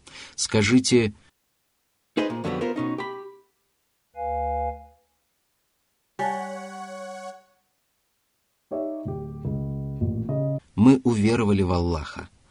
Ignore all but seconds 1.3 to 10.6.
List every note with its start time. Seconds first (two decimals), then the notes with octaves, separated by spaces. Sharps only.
2.17 D#4 G#4 B4 C5 D#5
2.30 A#2
2.44 F2 D3 F#3 G3 B3
2.61 B3 F4 A#4 C5
2.76 B2 C#4 D#4
2.98 G4 B5
4.16 D2 B4 F5 G#5
6.19 G3 C#5 F#5 G#5 A5
8.71 D#4 G4 C#5 D5 E5
9.05 D1 G4
9.45 C#2
10.01 A1 A#2
10.29 C#3 G4 D#5